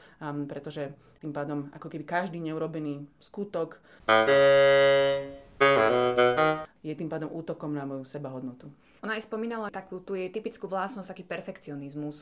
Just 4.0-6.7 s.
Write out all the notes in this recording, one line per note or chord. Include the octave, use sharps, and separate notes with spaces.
A2
C#3
C#3
A2
B2
B2
D#3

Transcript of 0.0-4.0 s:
um, pretože tým pádom ako keby každý neurobený skutok